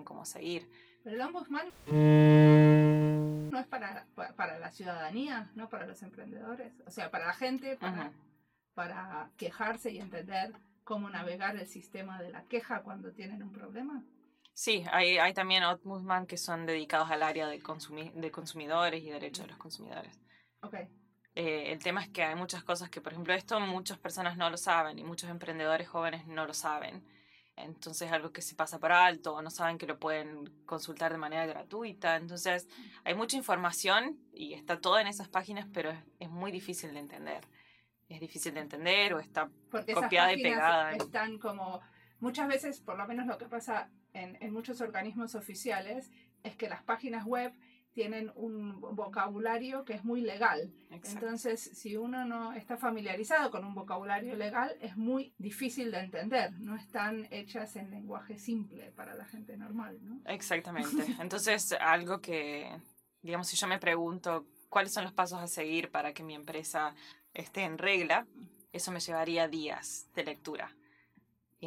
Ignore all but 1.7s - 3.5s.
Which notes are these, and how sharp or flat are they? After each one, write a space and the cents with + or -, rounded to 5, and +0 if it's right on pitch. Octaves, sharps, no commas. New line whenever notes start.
D#3 -40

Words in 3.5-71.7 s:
no es para, para la ciudadanía, no para los emprendedores, o sea, para la gente, para, para quejarse y entender cómo navegar el sistema de la queja cuando tienen un problema. Sí, hay, hay también ombudsman que son dedicados al área de, de consumidores y derechos de los consumidores. Okay. Eh, el tema es que hay muchas cosas que, por ejemplo, esto muchas personas no lo saben y muchos emprendedores jóvenes no lo saben. Entonces algo que se pasa por alto o no saben que lo pueden consultar de manera gratuita. Entonces hay mucha información y está todo en esas páginas, pero es, muy difícil de entender. Es difícil de entender o está copiada y pegada. Están como muchas veces, por lo menos lo que pasa en, en muchos organismos oficiales, es que las páginas web tienen un vocabulario que es muy legal. Entonces, si uno no está familiarizado con un vocabulario legal, es muy difícil de entender. No están hechas en lenguaje simple para la gente normal, ¿no? Exactamente. Entonces, algo que, digamos, si yo me pregunto cuáles son los pasos a seguir para que mi empresa esté en regla, eso me llevaría días de lectura. Y